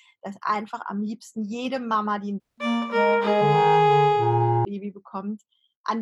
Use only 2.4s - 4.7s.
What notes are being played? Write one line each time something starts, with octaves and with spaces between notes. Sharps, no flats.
A#3 D5
G#3 A#4
G#3 G#4
D3
D#3
D3
A#2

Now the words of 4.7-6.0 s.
Baby bekommt, an